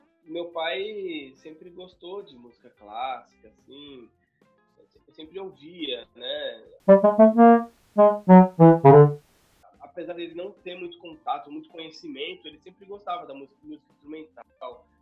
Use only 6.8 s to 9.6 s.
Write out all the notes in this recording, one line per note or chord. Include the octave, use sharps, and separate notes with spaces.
G3
G#3
A3
A#3
G#3
F#3
E3
C#3
D3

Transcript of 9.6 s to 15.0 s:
Apesar dele não ter muito contato, muito conhecimento, ele sempre gostava da música, música instrumental.